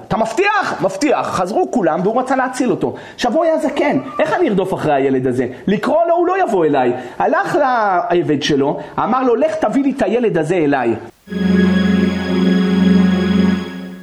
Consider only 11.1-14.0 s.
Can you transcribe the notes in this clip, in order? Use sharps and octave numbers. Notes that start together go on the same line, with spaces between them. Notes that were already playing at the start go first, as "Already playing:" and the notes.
F2 F#3 G#3 G#6